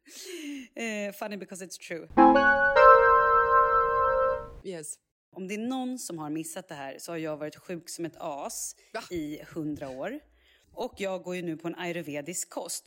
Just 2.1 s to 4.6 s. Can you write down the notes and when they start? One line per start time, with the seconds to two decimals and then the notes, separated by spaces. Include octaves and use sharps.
2.17 A3 C4 E4 G#5
2.34 C#5 G#5 F#6
2.75 A#4 C5 D5 C6 E6 G6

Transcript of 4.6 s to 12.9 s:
Yes. Om det är någon som har missat det här så har jag varit sjuk som ett as Va? i hundra år. Och jag går ju nu på en ayurvedisk kost.